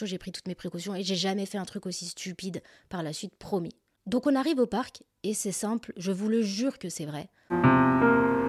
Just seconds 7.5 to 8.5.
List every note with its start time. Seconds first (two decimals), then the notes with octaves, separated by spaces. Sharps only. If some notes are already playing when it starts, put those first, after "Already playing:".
Already playing: E2 F3
7.64 C3
8.01 A#3